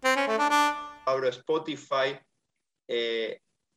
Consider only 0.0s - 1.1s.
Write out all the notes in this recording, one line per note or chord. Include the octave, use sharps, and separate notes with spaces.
C4
C#4
A3
D4
D4